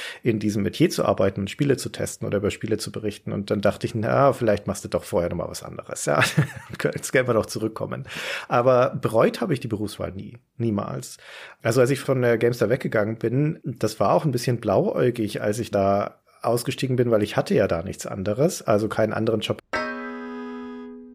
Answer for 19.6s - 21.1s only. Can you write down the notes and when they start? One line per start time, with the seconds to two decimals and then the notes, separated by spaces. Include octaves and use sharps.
19.73 B3 G#4 C#5 D#5 E6 G6 B6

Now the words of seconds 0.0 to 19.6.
in diesem Metier zu arbeiten und Spiele zu testen oder über Spiele zu berichten. Und dann dachte ich, na, vielleicht machst du doch vorher noch mal was anderes. Ja, jetzt können wir doch zurückkommen. Aber bereut habe ich die Berufswahl nie, niemals. Also als ich von der Gamestar weggegangen bin, das war auch ein bisschen blauäugig, als ich da ausgestiegen bin, weil ich hatte ja da nichts anderes, also keinen anderen Job